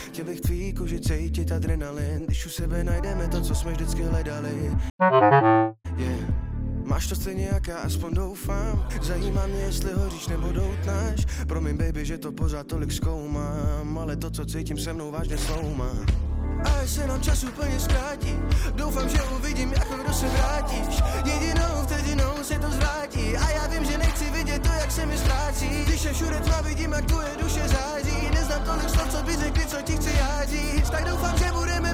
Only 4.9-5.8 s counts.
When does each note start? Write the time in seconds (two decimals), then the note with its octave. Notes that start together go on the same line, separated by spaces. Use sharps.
5.01 F#3
5.11 C3
5.21 G#2
5.31 C#3
5.40 A2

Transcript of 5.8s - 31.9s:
Yeah. Máš to stejně jak já, aspoň doufám. Zajímá mě, jestli hoříš nebo doutnáš. Promiň baby, že to pořád tolik zkoumám Ale to, co cítím se mnou vážně sloumá a až se nám čas úplně zkrátí. Doufám, že uvidím, jako kdo se vrátíš. Jedinou vtedinou se to zvrátí. A já vím, že nechci vidět to, jak se mi ztrácí. Když je všude tma, vidím, jak tvoje duše září. Neznám tolik slov, co by řekli, co ti chci já říct Tak doufám, že budeme